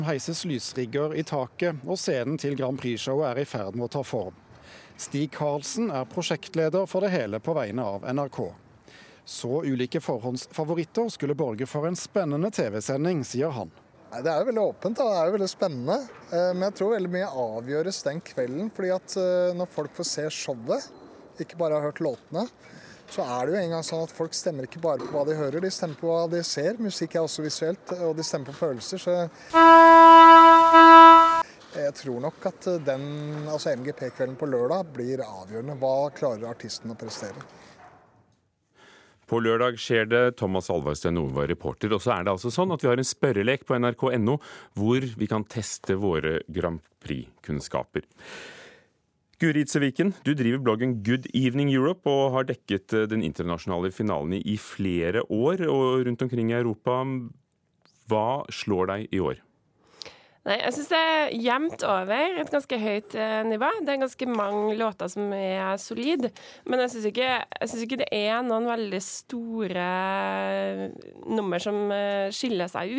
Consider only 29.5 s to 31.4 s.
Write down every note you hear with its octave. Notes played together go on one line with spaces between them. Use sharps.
E4
E4